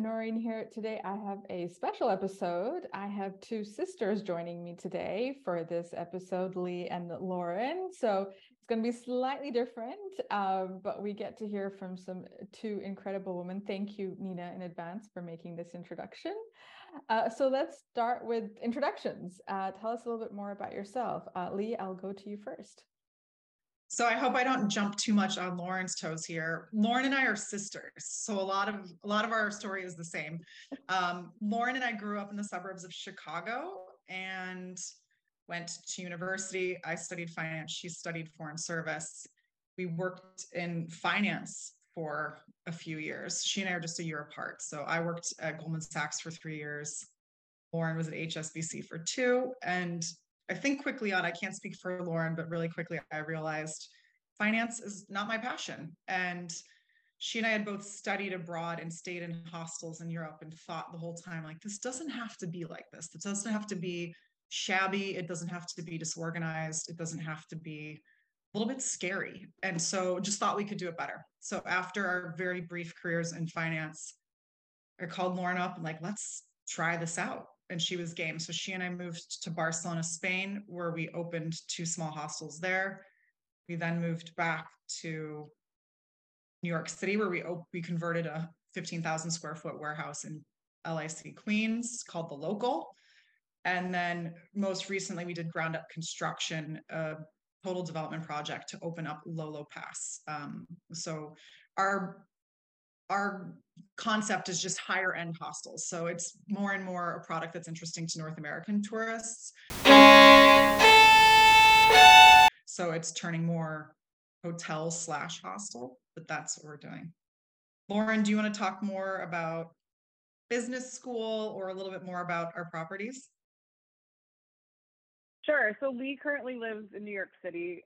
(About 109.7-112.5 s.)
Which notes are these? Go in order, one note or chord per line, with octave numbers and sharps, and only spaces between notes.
G#3 C#4
A4
F#5 A5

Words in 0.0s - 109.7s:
Noreen here. Today, I have a special episode. I have two sisters joining me today for this episode, Lee and Lauren. So it's going to be slightly different, um, but we get to hear from some two incredible women. Thank you, Nina, in advance for making this introduction. Uh, so let's start with introductions. Uh, tell us a little bit more about yourself. Uh, Lee, I'll go to you first. So I hope I don't jump too much on Lauren's toes here. Lauren and I are sisters, so a lot of a lot of our story is the same. Um, Lauren and I grew up in the suburbs of Chicago and went to university. I studied finance. She studied foreign service. We worked in finance for a few years. She and I are just a year apart. So I worked at Goldman Sachs for three years. Lauren was at HSBC for two, and I think quickly on, I can't speak for Lauren, but really quickly, I realized finance is not my passion. And she and I had both studied abroad and stayed in hostels in Europe and thought the whole time, like, this doesn't have to be like this. It doesn't have to be shabby. It doesn't have to be disorganized. It doesn't have to be a little bit scary. And so just thought we could do it better. So after our very brief careers in finance, I called Lauren up and like, let's try this out and she was game. So she and I moved to Barcelona, Spain, where we opened two small hostels there. We then moved back to New York City, where we op- we converted a 15,000 square foot warehouse in LIC Queens called the Local. And then most recently, we did ground up construction, a total development project to open up Lolo Pass. Um, so our our concept is just higher end hostels. So it's more and more a product that's interesting to North American tourists.